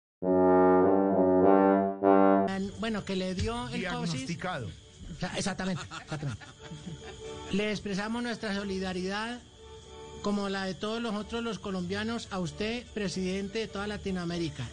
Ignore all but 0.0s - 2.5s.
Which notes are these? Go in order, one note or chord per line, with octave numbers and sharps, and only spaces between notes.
F#2
G2
F#2
G2
G2